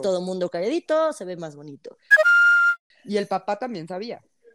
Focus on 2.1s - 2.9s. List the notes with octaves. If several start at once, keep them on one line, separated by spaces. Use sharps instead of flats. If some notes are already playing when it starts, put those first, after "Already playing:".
G#6
D#5
F6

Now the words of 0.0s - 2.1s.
todo el mundo calladito, se ve más bonito.